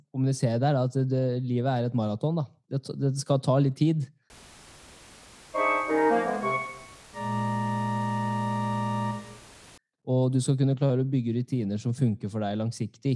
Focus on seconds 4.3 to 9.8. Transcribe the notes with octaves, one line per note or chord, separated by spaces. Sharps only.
D4 D#4 G#4 C5 E5 C#6
D#3 G3 C#4 D#4
F3 A#3
D3 E3 G#3 B3
C3 C#6
A#2 G#3 D5 A#5